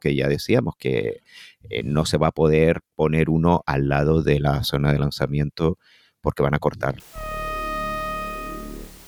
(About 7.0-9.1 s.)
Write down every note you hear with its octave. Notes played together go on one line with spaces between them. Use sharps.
D1 D#5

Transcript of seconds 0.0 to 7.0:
que ya decíamos, que eh, no se va a poder poner uno al lado de la zona de lanzamiento porque van a cortar